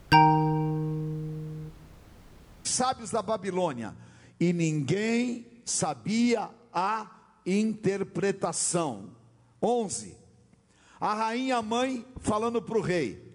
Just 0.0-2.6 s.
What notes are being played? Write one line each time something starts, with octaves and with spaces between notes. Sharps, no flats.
D#3 G5 A#5 G6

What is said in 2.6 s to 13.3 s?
sábios da Babilônia, e ninguém sabia a interpretação. 11. A rainha mãe falando para o rei.